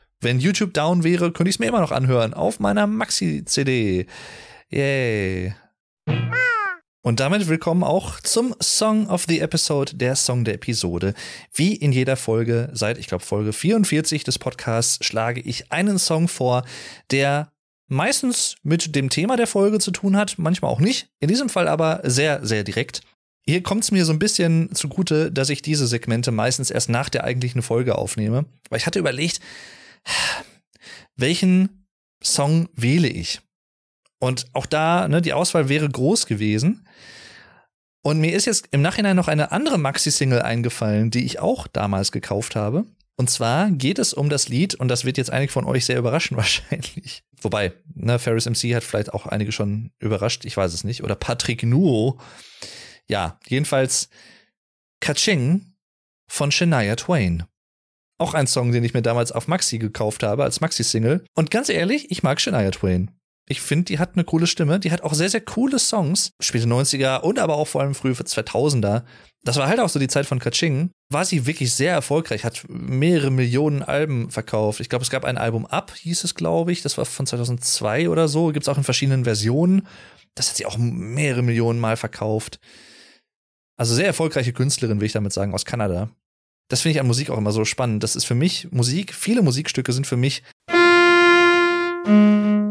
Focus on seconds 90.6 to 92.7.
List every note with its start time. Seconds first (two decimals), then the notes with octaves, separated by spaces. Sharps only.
90.72 F4
92.06 G#3